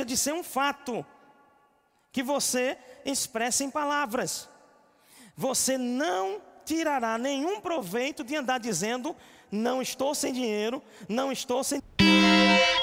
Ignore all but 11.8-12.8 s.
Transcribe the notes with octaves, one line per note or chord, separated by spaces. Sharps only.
G3 D#4 E4 C5 F5 A#5